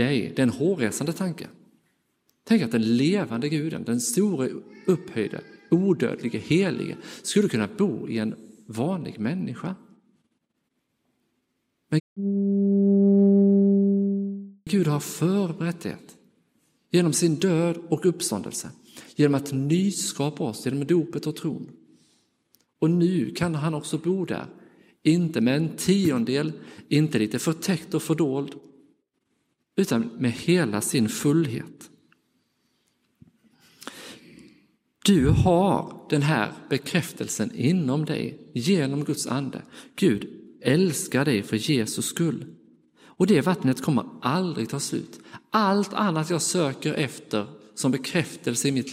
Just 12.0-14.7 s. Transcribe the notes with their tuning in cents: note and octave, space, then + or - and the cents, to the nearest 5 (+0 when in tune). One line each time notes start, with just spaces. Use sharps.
G3 +20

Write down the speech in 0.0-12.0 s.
dig. Det är en hårresande tanke. Tänk att den levande guden, den store upphöjde, odödlige, helige, skulle kunna bo i en vanlig människa. Men